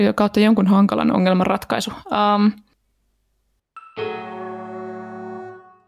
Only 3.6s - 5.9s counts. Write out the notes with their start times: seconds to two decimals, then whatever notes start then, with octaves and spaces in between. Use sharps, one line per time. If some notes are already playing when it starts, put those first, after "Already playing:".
3.77 E6
3.97 A2 F#3 F#4 G#4 A4 D#7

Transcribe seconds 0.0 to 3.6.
kautta jonkun hankalan ongelman ratkaisu. Um,